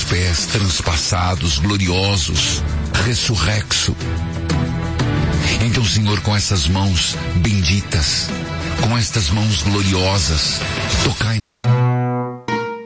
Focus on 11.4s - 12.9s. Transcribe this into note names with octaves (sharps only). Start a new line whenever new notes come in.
B2
A#4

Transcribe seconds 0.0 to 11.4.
pés transpassados, gloriosos, ressurrexo. Então, Senhor, com essas mãos benditas, com estas mãos gloriosas, tocai